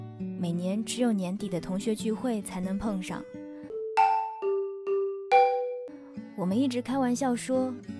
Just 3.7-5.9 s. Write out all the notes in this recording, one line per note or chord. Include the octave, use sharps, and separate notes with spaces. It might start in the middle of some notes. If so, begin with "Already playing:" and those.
Already playing: A4
G5 A5
G4
G4
B4 G5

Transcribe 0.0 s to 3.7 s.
每年只有年底的同学聚会才能碰上。